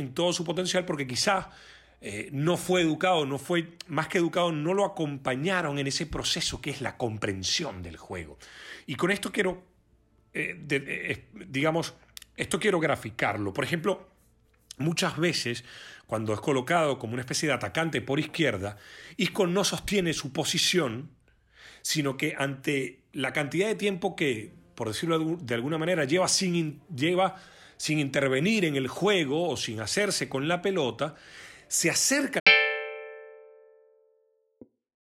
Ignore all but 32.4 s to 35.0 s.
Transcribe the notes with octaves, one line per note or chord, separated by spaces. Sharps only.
A4 C5 D5 G5